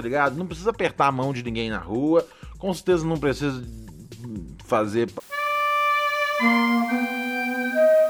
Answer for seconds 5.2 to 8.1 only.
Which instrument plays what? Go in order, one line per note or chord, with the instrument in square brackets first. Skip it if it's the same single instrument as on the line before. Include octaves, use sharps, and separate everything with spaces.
[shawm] D5
[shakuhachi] A#3 [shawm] C6
[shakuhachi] B3 [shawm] G5
[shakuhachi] D#5